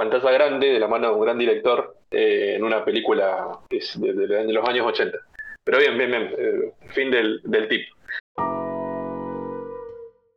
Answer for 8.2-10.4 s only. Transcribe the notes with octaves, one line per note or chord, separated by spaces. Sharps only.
F#1 B4 E5 A#5 D6
A#4